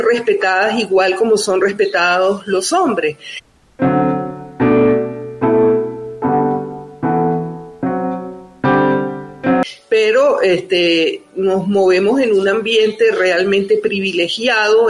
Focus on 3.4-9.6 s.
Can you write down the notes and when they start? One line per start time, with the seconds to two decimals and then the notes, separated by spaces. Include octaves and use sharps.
3.79 D3 F#3 C4
4.60 B2 A3 D4
5.41 B2 A3 E4 A4
6.22 D3 G3 B3 F#4 A4
7.03 E3 B3 F#4 A4
7.83 F#3 C4 F#4
8.64 D3 G3 C4 G4
9.44 F#3 C4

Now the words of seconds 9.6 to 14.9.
Pero este, nos movemos en un ambiente realmente privilegiado